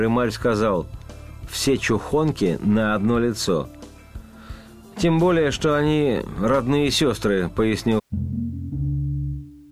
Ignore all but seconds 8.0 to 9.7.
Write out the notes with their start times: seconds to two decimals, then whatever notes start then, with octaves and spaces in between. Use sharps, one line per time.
8.12 F2 C3 G#3
8.33 A#3
8.53 C#4
8.72 C#2 C#3 D4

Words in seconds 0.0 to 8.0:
Рымарь сказал «Все чухонки на одно лицо». «Тем более, что они родные сестры»,— пояснил